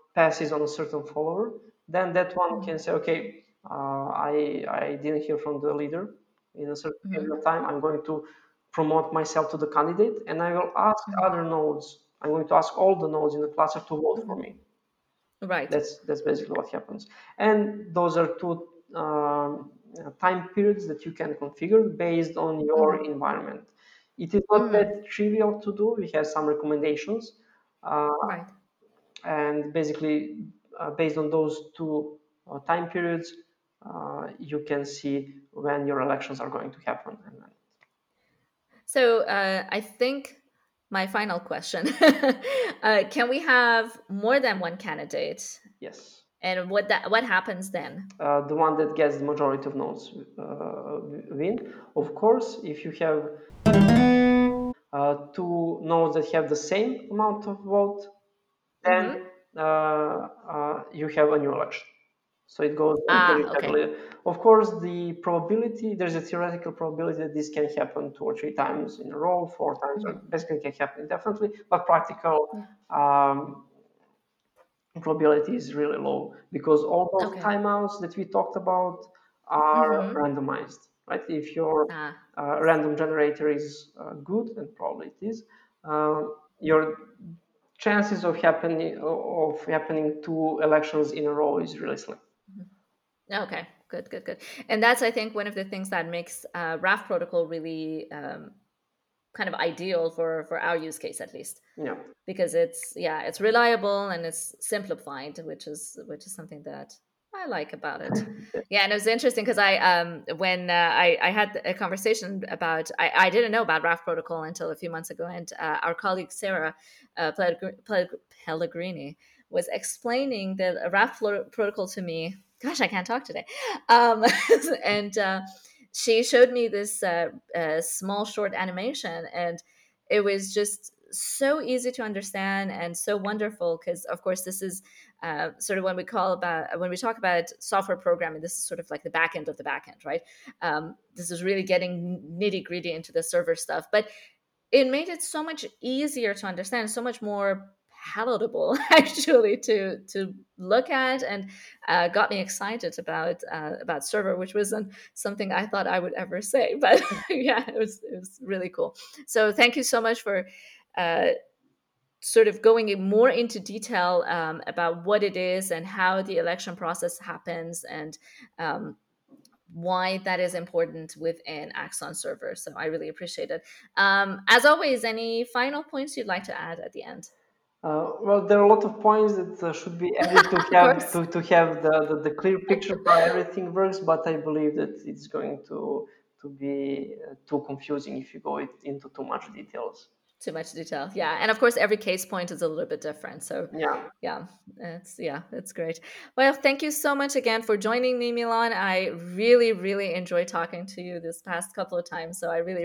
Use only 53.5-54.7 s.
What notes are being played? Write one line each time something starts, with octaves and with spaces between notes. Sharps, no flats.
A3
G3
G4
A#3
B3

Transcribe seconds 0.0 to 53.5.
passes on a certain follower, then that one mm-hmm. can say, okay, uh, I I didn't hear from the leader in a certain mm-hmm. period of time. I'm going to promote myself to the candidate, and I will ask mm-hmm. other nodes. I'm going to ask all the nodes in the cluster to vote for me. Right. That's that's basically what happens. And those are two um, time periods that you can configure based on your mm-hmm. environment. It is not mm-hmm. that trivial to do. We have some recommendations. Uh, right. And basically, uh, based on those two uh, time periods, uh, you can see when your elections are going to happen. So uh, I think my final question can we have more than one candidate? Yes and what that what happens then? Uh, the one that gets the majority of nodes uh, win. Of course, if you have